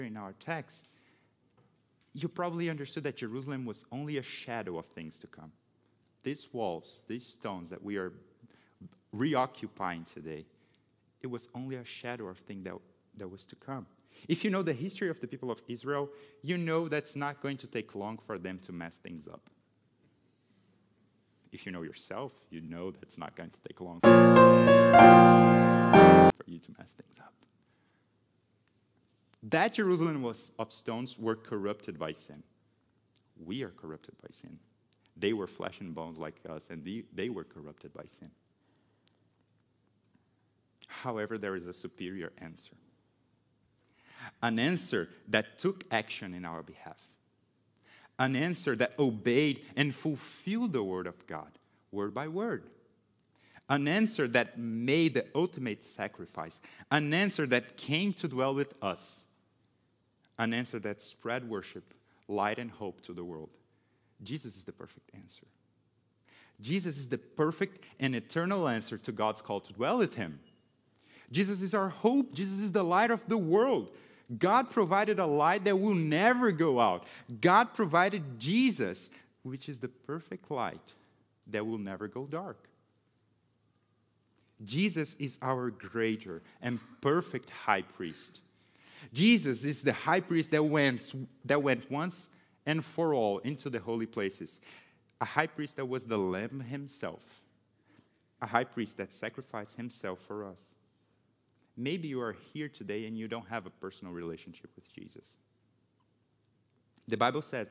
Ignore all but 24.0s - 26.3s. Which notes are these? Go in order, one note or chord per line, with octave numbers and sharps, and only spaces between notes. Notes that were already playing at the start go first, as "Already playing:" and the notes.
A#2 F3 C#5
C5
C#5
F5
A#2 F3 G5
F2 D#3 G3 G5